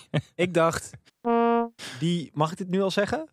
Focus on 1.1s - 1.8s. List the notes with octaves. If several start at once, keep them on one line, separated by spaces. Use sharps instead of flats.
A#3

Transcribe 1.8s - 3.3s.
die, mag ik dit nu al zeggen?